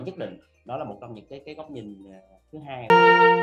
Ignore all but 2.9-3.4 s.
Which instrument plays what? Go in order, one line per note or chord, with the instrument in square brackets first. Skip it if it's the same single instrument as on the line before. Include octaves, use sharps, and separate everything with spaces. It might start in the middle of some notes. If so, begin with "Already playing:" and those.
Already playing: [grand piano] F3 [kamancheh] A#4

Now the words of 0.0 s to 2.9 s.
nhất định đó là một trong những cái cái góc nhìn ờ, thứ hai